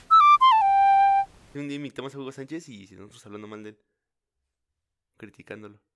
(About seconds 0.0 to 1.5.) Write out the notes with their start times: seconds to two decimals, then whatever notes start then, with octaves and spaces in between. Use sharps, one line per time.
0.11 E6
0.20 D6
0.41 C6
0.52 A5
0.61 G5